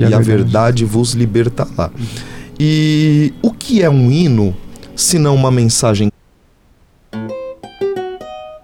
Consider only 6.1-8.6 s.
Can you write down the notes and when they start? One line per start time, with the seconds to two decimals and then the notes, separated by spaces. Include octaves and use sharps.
7.13 A2
7.29 C5
7.63 G5
7.81 G4
7.96 F#4
8.21 D#5